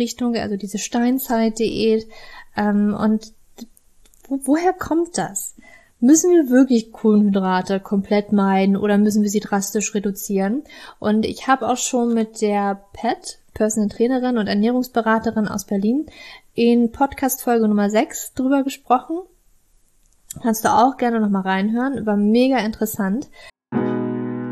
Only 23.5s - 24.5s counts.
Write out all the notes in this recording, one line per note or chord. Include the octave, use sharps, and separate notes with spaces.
B2 G#3 B3 D#4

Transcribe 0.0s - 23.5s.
Richtung, also diese Steinzeit-Diät. Ähm, und wo, woher kommt das? Müssen wir wirklich Kohlenhydrate komplett meiden oder müssen wir sie drastisch reduzieren? Und ich habe auch schon mit der Pet, Personal Trainerin und Ernährungsberaterin aus Berlin, in Podcast Folge Nummer 6 drüber gesprochen. Kannst du auch gerne nochmal reinhören, war mega interessant.